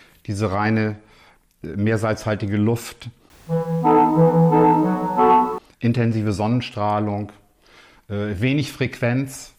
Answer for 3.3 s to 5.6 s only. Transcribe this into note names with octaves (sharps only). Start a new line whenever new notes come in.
E3
B3 D#4 A4
E3
B3 D#4 A4
F#3
B3 F#4 A4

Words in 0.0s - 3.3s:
diese reine, äh, meersalzhaltige Luft,